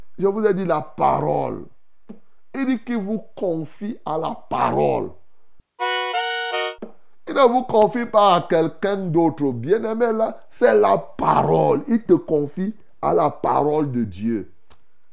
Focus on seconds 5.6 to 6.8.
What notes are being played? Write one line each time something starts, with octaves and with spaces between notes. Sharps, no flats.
F#4 B4
A#4 F#5
F#4 A#4 D#5